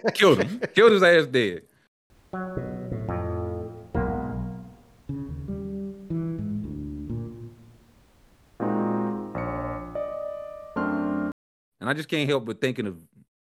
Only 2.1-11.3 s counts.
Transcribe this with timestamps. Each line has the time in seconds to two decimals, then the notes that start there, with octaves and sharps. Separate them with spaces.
2.33 F#3
2.57 B2
2.92 A2
3.09 F2
3.95 B1 G#2 B2 A#3
5.09 C#3
5.29 D#2
5.48 G3
6.10 E3
6.39 G#2
6.64 D2
7.10 A#2
8.60 A#2 G#3 C4 D#4 F#4 G#4
9.35 A#1 C#5 C#7
9.95 D5 D#5
10.76 F#2 A3 C4 D4 C6 F6